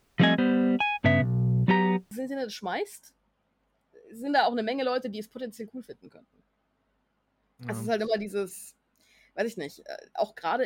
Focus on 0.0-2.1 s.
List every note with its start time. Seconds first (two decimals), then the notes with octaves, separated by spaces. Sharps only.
0.20 F3 G3 A3 C4 D#5 G#5
0.38 G3 B3 C5
0.80 G#5
1.04 G2 C#3 B3 E5
1.21 B1
1.68 F#3 B3 G4 A#5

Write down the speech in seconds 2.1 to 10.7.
das Internet schmeißt, sind da auch eine Menge Leute, die es potenziell cool finden könnten. Ja. Es ist halt immer dieses, weiß ich nicht, äh, auch gerade